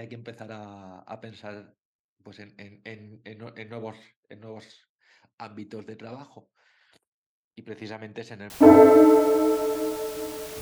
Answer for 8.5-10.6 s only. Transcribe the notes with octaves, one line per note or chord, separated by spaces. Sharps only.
D4 D#4 A4 C5 E5